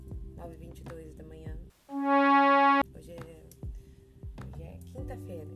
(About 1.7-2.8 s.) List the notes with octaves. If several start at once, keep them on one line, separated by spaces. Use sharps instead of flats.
C#4